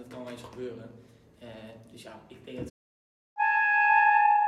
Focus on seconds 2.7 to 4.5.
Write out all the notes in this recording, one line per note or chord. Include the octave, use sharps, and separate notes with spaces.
G#5 A5